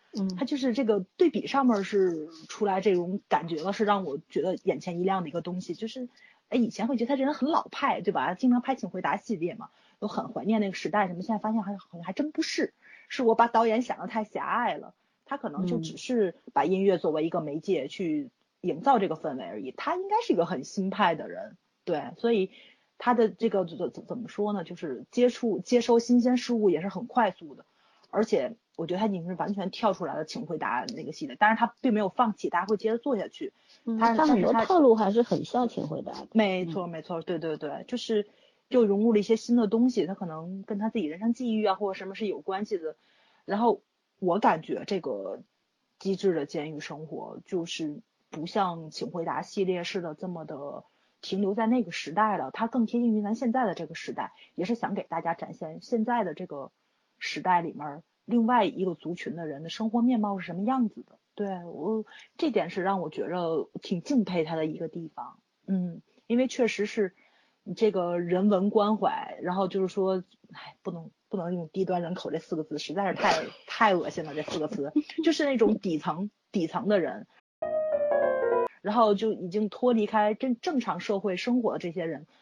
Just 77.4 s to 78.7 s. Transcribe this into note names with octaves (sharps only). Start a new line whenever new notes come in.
D#5
D5
C#5
C5
A#4
B4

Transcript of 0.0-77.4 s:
嗯，他就是这个对比上面是出来这种感觉了，是让我觉得眼前一亮的一个东西，就是。哎，以前会觉得他这人很老派，对吧？经常拍《请回答》系列嘛，都很怀念那个时代什么。现在发现还好像还真不是，是我把导演想的太狭隘了。他可能就只是把音乐作为一个媒介去营造这个氛围而已。他应该是一个很新派的人，对，所以他的这个怎怎怎么说呢？就是接触接收新鲜事物也是很快速的，而且。我觉得他已经是完全跳出来了，请回答那个系列，但是他并没有放弃，大家会接着做下去。他他很多套路还是很像请回答。没错没错，对对对，就是又融入了一些新的东西，他可能跟他自己人生际遇啊或者什么是有关系的。然后我感觉这个机智的监狱生活就是不像请回答系列似的这么的停留在那个时代了，它更贴近于咱现在的这个时代，也是想给大家展现现在的这个时代里面另外一个族群的人的生活面貌是什么样子的。对我这点是让我觉着挺敬佩他的一个地方，嗯，因为确实是这个人文关怀，然后就是说，哎，不能不能用低端人口这四个字，实在是太太恶心了，这四个词就是那种底层底层的人。